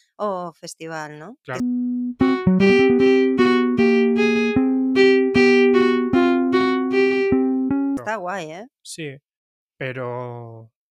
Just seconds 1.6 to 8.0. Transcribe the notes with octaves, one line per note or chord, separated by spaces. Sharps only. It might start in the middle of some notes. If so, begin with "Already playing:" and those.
Already playing: B3
C4 F#4
F#3
G3 G4
B3
C4
B3
C4 G4
B3 F#4
A#3 G4
G#4
C4
G4
B3 G4
F#4
C4 F4
F#4
G4
C4
C#4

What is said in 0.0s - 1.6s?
o festival, ¿no? Claro.